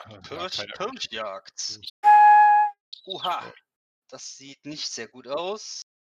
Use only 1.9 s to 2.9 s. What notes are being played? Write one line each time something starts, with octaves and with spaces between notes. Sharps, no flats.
G#5